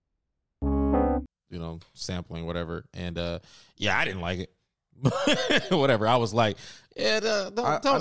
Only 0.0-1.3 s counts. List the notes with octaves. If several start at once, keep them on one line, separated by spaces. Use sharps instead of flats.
C#2 G#3 C#4
B3 C4 D4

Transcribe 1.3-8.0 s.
you know, sampling, whatever, and uh yeah, I didn't like it. whatever. I was like, yeah, uh, don't, I- don't.